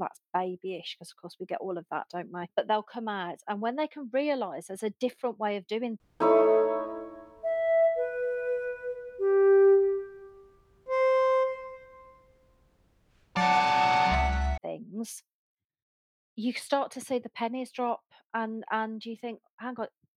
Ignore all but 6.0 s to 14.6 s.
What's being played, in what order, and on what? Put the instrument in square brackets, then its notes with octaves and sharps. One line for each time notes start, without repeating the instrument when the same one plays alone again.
[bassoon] A3 [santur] D#4 E4 C#5
[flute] E5
B4
G4
[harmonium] C5
[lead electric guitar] C3 D5 [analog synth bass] F#3 [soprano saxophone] F#5 [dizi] A5
[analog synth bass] C#2 [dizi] E5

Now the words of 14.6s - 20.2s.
things, you start to see the pennies drop, and and you think, "Hang on."